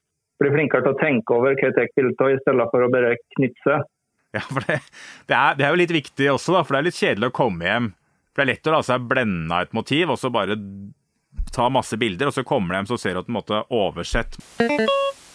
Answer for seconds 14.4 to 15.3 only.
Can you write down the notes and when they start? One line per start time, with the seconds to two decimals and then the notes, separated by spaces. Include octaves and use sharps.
14.60 A#3
14.69 D4
14.79 A3
14.88 C#5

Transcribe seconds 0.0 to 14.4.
bli flinkere til å tenke over hva jeg tar bilde av, i stedet for å bare knipse. Ja, for det, det, er, det, er, jo litt viktig også, da, for det er litt kjedelig å komme hjem. For Det er lett å la seg blende av et motiv og så bare ta masse bilder, og så kommer de hjem så ser du at du måtte oversett